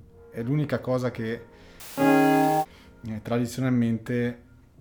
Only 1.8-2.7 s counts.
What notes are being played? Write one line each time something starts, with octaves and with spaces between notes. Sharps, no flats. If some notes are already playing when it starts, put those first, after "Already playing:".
D#3 C#4 G#4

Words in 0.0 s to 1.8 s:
è l'unica cosa che